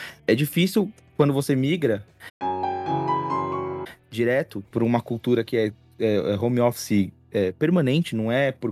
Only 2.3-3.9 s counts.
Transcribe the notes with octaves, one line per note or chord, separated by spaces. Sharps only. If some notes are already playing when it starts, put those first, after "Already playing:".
F#2 G#5
G5
C#3 E3 G#5
B5
F#2 C6
C#6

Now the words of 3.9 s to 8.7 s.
direto por uma cultura que é é, é, home office é, permanente, não é por